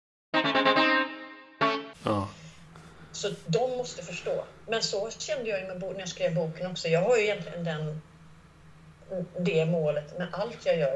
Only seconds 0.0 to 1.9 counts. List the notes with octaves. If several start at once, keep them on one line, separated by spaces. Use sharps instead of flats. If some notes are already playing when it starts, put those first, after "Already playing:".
C4 D#4
A3 C#4
G#3 C4
G#3 C4
C4 D#4
A3 C#4